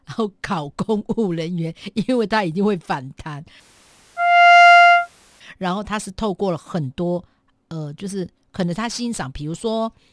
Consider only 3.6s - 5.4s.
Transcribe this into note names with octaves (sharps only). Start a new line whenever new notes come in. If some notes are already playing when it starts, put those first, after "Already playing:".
F5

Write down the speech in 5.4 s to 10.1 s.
然后他是透过了很多，呃，就是可能他欣赏，比如说，